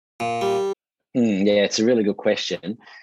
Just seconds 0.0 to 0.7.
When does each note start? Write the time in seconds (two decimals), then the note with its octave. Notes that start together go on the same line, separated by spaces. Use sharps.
0.20 A#2
0.41 G3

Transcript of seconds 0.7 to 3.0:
Mm, yeah, it's a really good question.